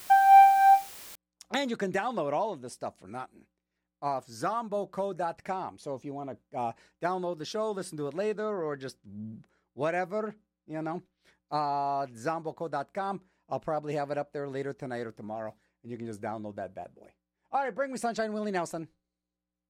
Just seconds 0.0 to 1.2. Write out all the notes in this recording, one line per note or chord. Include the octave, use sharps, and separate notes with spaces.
G5